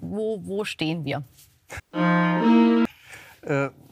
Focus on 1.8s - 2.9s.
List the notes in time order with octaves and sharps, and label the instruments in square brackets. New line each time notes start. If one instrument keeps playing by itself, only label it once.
[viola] F3 [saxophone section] D#4
[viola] A#3 E4